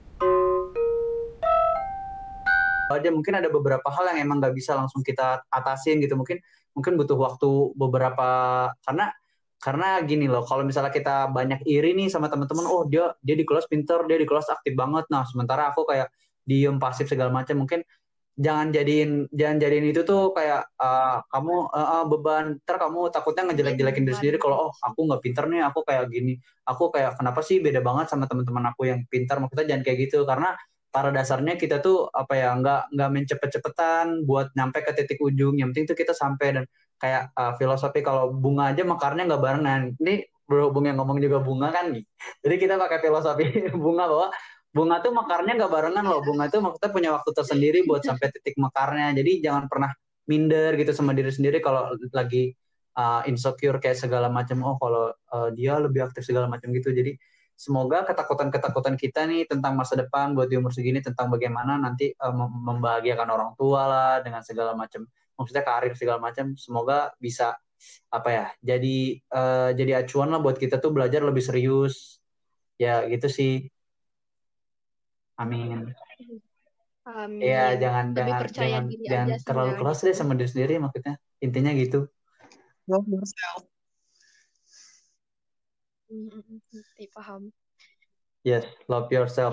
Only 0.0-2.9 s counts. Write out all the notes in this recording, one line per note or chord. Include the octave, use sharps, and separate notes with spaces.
F#4 C#5 C6 D#6
A#4
E5 F5 E6
G5
G5 F#6 G6